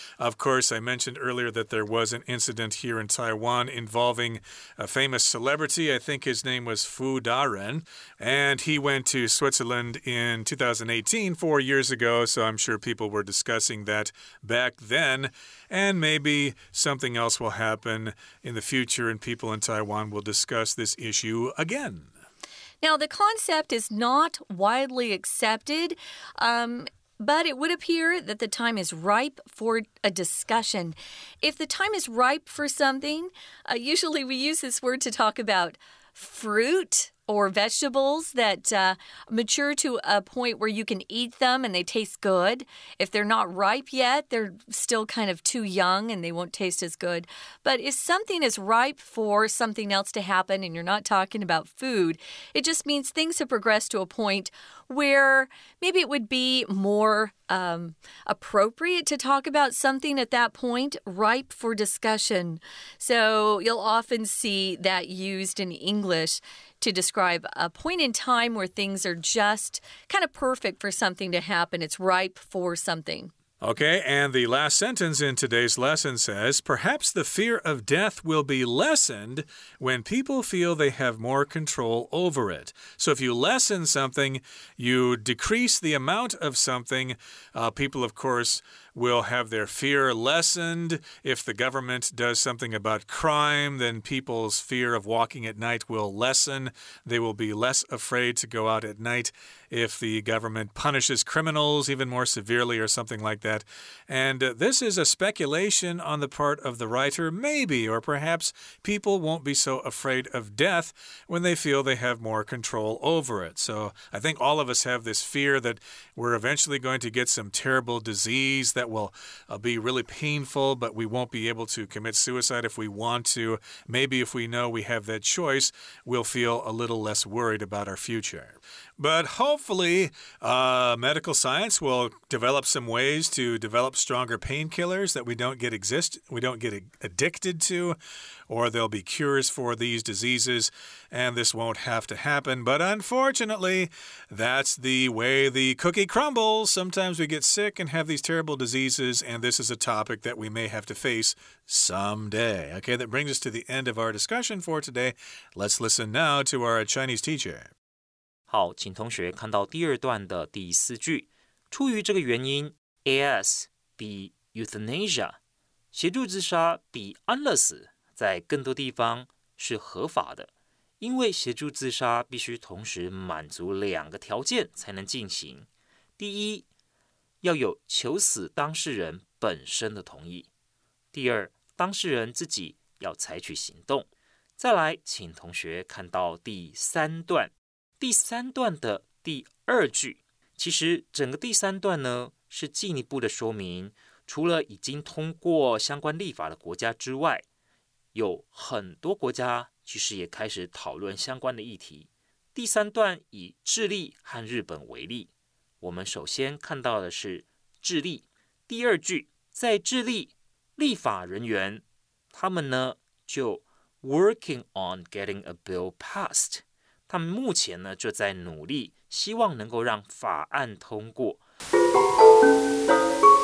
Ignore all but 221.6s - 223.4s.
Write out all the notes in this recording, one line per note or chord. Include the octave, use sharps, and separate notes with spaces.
F4 G#4 B4 C5
G4 F#5 A#5 B5
A4 B4 D#5 F5 A5
C#4
E4 C5 C#5 F5 A#5 D#6
G#4 C#6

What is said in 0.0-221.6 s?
Of course, I mentioned earlier that there was an incident here in Taiwan involving a famous celebrity. I think his name was Fu Daren, and he went to Switzerland in 2018, four years ago. So I'm sure people were discussing that back then. And maybe something else will happen in the future, and people in Taiwan will discuss this issue again. Now, the concept is not widely accepted. Um, but it would appear that the time is ripe for a discussion. If the time is ripe for something, uh, usually we use this word to talk about fruit or vegetables that uh, mature to a point where you can eat them and they taste good. If they're not ripe yet, they're still kind of too young and they won't taste as good. But if something is ripe for something else to happen and you're not talking about food, it just means things have progressed to a point where maybe it would be more um, appropriate to talk about something at that point, ripe for discussion. So you'll often see that used in English to describe a point in time where things are just kind of perfect for something to happen. It's ripe for something. Okay, and the last sentence in today's lesson says Perhaps the fear of death will be lessened when people feel they have more control over it. So, if you lessen something, you decrease the amount of something. Uh, people, of course, will have their fear lessened. If the government does something about crime, then people's fear of walking at night will lessen. They will be less afraid to go out at night. If the government punishes criminals even more severely or something like that, that. And uh, this is a speculation on the part of the writer, maybe, or perhaps people won't be so afraid of death when they feel they have more control over it. So I think all of us have this fear that we're eventually going to get some terrible disease that will uh, be really painful, but we won't be able to commit suicide if we want to. Maybe if we know we have that choice, we'll feel a little less worried about our future. But hopefully, uh, medical science will develop some ways to develop stronger painkillers that we don't get exist we don't get addicted to, or there'll be cures for these diseases, and this won't have to happen. But unfortunately, that's the way the cookie crumbles. Sometimes we get sick and have these terrible diseases, and this is a topic that we may have to face someday. Okay, that brings us to the end of our discussion for today. Let's listen now to our Chinese teacher. 好，请同学看到第二段的第四句。出于这个原因 ，AS 比 euthanasia 协助自杀比安乐死在更多地方是合法的，因为协助自杀必须同时满足两个条件才能进行：第一，要有求死当事人本身的同意；第二，当事人自己要采取行动。再来，请同学看到第三段。第三段的第二句，其实整个第三段呢是进一步的说明，除了已经通过相关立法的国家之外，有很多国家其实也开始讨论相关的议题。第三段以智利和日本为例，我们首先看到的是智利。第二句，在智利，立法人员他们呢就 working on getting a bill passed。他们目前呢就在努力，希望能够让法案通过。